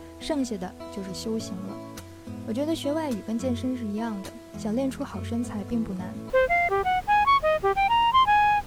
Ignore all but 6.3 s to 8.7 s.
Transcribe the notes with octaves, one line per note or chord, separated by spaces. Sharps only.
C5
F5
G4
F#5
G#5
C#6
D#5
G4
G5
A#5
C6
G#5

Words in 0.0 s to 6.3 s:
剩下的就是修行了。我觉得学外语跟健身是一样的，想练出好身材并不难，